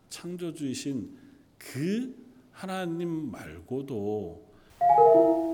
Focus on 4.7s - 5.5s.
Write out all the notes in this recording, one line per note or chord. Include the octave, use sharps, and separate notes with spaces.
F5
G#5
A#4
E5
E4